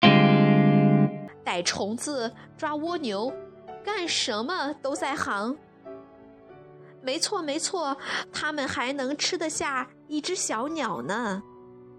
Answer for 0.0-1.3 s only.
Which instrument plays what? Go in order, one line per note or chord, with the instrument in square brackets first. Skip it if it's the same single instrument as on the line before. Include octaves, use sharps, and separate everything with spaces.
[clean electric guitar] D3 G3 G#3 C4 F4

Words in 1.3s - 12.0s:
逮虫子、抓蜗牛。”干什么都在行。没错，没错，他们还能吃得下一只小鸟呢。